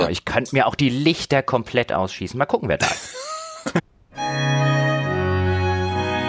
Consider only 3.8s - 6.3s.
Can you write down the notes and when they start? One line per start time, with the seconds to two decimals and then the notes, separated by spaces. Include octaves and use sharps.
4.14 C#3 B3 D#4 G#5
4.59 D#5
5.02 F#2 F#3 C#4
5.46 G#5
5.90 B2 G#3 B3 D#4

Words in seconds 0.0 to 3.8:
Ja. Ich könnte mir auch die Lichter komplett ausschießen. Mal gucken, wer da ist.